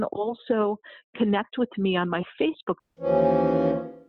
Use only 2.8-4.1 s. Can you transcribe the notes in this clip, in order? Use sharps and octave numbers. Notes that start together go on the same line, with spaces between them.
D#2 E3 F3 C#4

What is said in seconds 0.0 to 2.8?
also connect with me on my Facebook